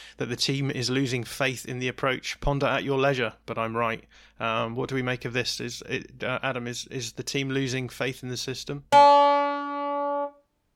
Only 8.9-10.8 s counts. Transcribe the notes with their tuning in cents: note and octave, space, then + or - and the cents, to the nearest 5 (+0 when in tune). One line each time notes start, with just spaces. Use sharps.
D4 -45